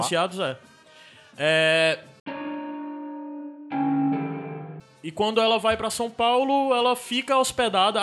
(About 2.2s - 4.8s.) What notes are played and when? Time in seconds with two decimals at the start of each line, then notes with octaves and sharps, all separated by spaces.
2.27 D4 C#5 D#5 A#5
3.72 D3 C#4 E4 B4 G5
4.12 D#3 F3 G4 A4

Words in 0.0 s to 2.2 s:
Distanciados, é. É,